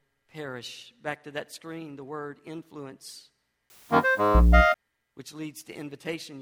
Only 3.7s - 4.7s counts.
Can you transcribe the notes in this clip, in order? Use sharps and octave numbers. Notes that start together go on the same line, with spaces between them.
F#2 D#3 A#3
C5
G#2 G#3
A#1
D#5 F5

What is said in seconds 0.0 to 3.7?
perish. Back to that screen, the word influence,